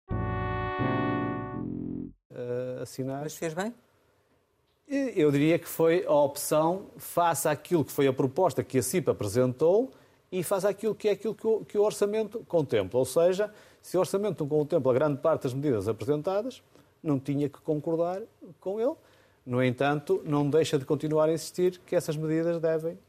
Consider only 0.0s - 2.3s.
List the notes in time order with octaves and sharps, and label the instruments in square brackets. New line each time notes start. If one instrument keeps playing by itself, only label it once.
[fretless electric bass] A1 F2 A2 [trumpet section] D4 F#4
[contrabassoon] A#1 [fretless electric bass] A2 C3
[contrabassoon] F1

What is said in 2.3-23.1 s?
uh, assinar. Mas fez bem? Eu diria que foi a opção face àquilo que foi a proposta que a CIPA apresentou e face àquilo que é aquilo que o, que o orçamento contempla. Ou seja, se o orçamento não contempla grande parte das medidas apresentadas, não tinha que concordar com ele. No entanto, não deixa de continuar a insistir que essas medidas devem,